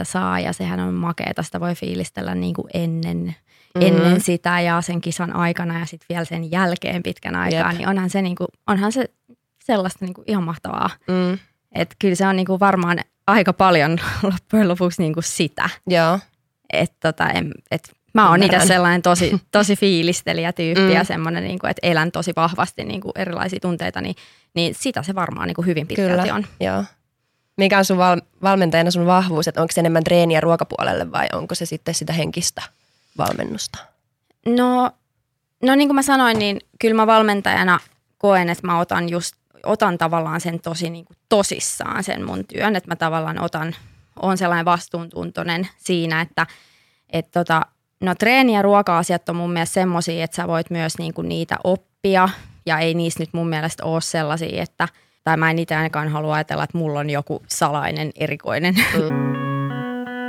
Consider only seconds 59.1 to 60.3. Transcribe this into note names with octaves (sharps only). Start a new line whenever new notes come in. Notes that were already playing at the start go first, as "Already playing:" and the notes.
Already playing: C#3 B3
C#5
B3
B3